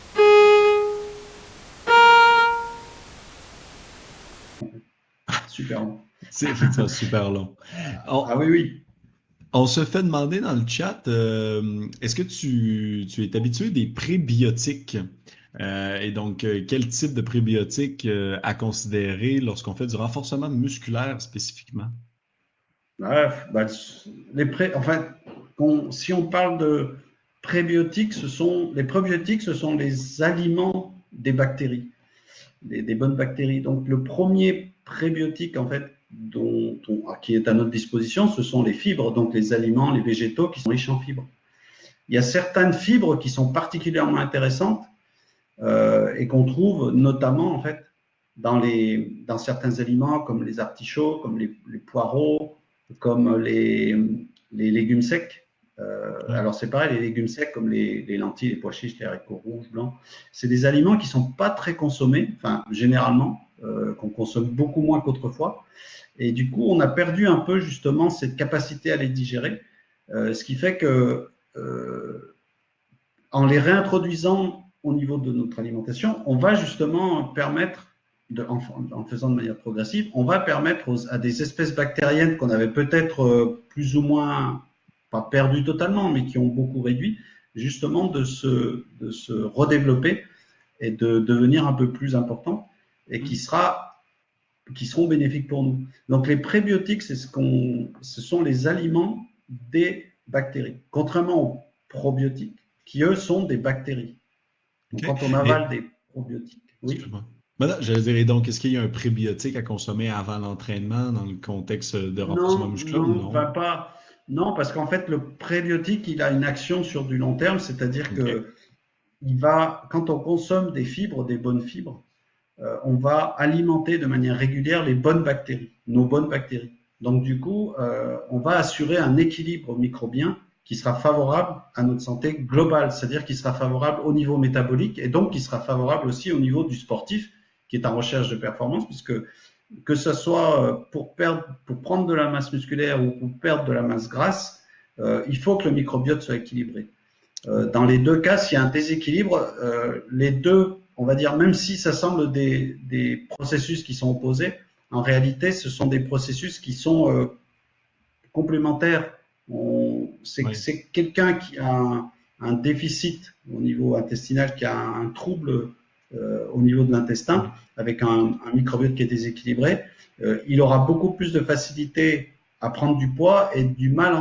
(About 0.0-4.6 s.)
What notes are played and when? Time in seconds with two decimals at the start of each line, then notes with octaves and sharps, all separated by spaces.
0.16 G#4
1.88 A#4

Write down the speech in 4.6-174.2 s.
En fait. Super long. C'est super long. ah oui, oui. On se fait demander dans le chat, euh, est-ce que tu, es habitué des prébiotiques? Euh, et donc, euh, quel type de prébiotiques à considérer lorsqu'on fait du renforcement musculaire spécifiquement? Bref, bah, les pré... enfin, si on parle de prébiotiques, ce sont les probiotiques, ce sont les aliments des bactéries, des bonnes bactéries. Donc, le premier prébiotique, en fait, dont qui est à notre disposition, ce sont les fibres, donc les aliments, les végétaux qui sont riches en fibres. Il y a certaines fibres qui sont particulièrement intéressantes euh, et qu'on trouve notamment en fait dans, les, dans certains aliments comme les artichauts, comme les, poireaux, comme les, les légumes secs. Euh, alors c'est pareil, les légumes secs comme les, les, lentilles, les pois chiches, les haricots rouges, blancs, c'est des aliments qui sont pas très consommés, enfin généralement, euh, qu'on consomme beaucoup moins qu'autrefois. Et du coup, on a perdu un peu justement cette capacité à les digérer, euh, ce qui fait que euh, en les réintroduisant au niveau de notre alimentation, on va justement permettre, de, en, en, faisant de manière progressive, on va permettre à des espèces bactériennes qu'on avait peut-être euh, plus ou moins, pas perdues totalement, mais qui ont beaucoup réduit, justement de se, de se redévelopper et de devenir un peu plus important et qui sera qui seront bénéfiques pour nous. Donc les prébiotiques, c'est ce, qu'on, ce sont les aliments des bactéries, contrairement aux probiotiques, qui eux sont des bactéries. Donc, Quand on avale des probiotiques. Oui. j'allais dire, donc, est-ce qu'il y a un prébiotique à consommer avant l'entraînement dans le contexte de renforcement musculaire non, non, pas. Non, parce qu'en fait, le prébiotique, il a une action sur du long terme, c'est-à-dire que il va, quand on consomme des fibres, des bonnes fibres, euh, on va alimenter de manière régulière les bonnes bactéries, nos bonnes bactéries. Donc du coup, euh, on va assurer un équilibre microbien qui sera favorable à notre santé globale, c'est-à-dire qui sera favorable au niveau métabolique et donc qui sera favorable aussi au niveau du sportif qui est en recherche de performance, puisque que ce soit pour, perdre, pour prendre de la masse musculaire ou pour perdre de la masse grasse, euh, il faut que le microbiote soit équilibré. Euh, dans les deux cas, s'il y a un déséquilibre, euh, les deux, on va dire, même si ça semble des, des processus qui sont opposés, en réalité, ce sont des processus qui sont euh, complémentaires. C'est quelqu'un qui a un, un, déficit au niveau intestinal, qui a un, trouble euh, au niveau de l'intestin, avec un, un, microbiote qui est déséquilibré. Euh, il aura beaucoup plus de facilité à prendre du poids et du mal à